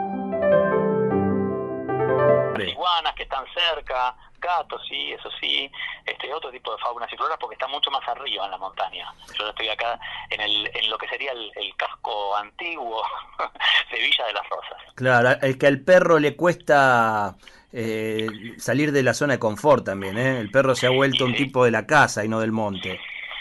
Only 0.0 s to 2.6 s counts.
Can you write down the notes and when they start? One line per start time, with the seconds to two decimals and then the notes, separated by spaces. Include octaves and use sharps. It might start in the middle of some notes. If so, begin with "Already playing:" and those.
Already playing: G3 G5
0.13 C4
0.32 G3 E5
0.42 D5
0.52 E3 C5
0.72 G3 A4
0.91 C3
1.10 G2 G4
1.30 C4
1.50 E4
1.69 E4
1.88 C3 G4
1.99 A4
2.09 C3 C5
2.18 D5
2.28 A3 E5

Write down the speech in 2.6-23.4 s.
Algunas iguanas que están cerca, gatos, sí, eso sí, este otro tipo de faunas y floras porque está mucho más arriba en la montaña. Yo estoy acá en, el, en lo que sería el, casco antiguo de Villa de las Rosas. Claro, es que al perro le cuesta eh, salir de la zona de confort también, ¿eh? El perro se ha vuelto un tipo de la casa y no del monte.